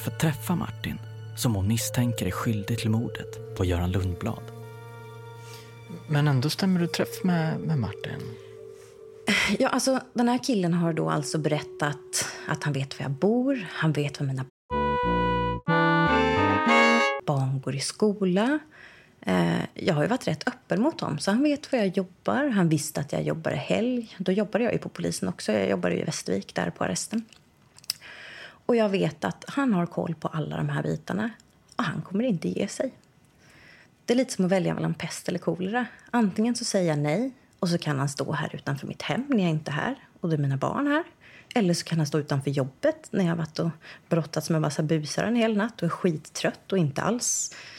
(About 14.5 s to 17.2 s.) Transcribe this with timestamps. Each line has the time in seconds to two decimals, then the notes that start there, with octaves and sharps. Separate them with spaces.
14.71 D2 B4
15.03 A#1
15.68 E3 D4
16.07 D#2 C4 A4
16.37 G2 D#4
16.66 A#3 G#4 C#5